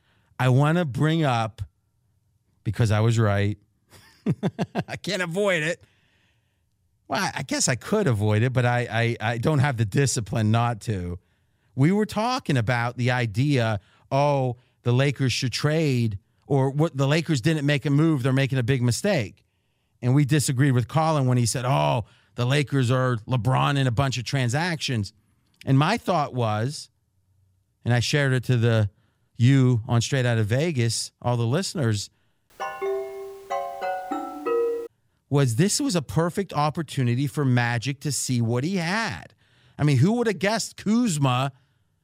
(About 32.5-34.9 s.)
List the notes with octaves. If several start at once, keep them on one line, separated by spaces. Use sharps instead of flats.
C5 D#5 G5 B5 C6
G4 E5
C#5 F5 G5 C6
C5 C#5 F#5 A#5
C#4 D4 E4 E6
F4 A#4 B4